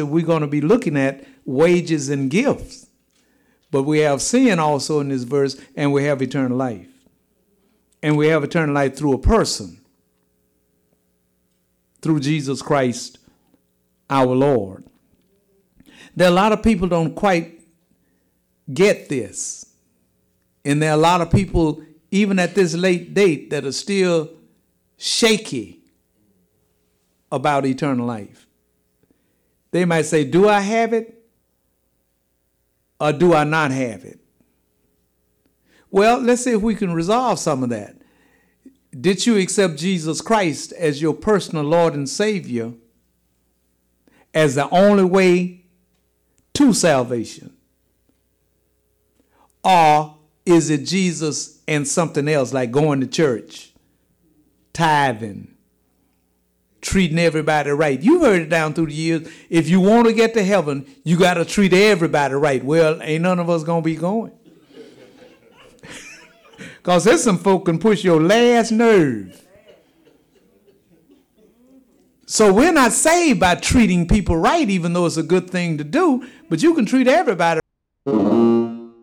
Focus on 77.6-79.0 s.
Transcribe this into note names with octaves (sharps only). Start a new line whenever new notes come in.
C#3
A2
G2
G#2
A#2